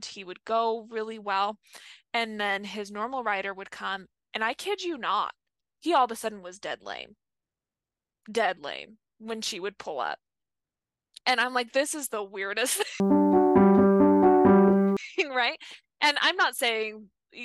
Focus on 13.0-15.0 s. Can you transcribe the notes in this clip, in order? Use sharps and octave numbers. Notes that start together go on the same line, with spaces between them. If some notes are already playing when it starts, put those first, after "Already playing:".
Already playing: G3
D4
F#4
G3
G3
D4
F#4
G3
G4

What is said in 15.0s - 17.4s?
thing, right? And I'm not saying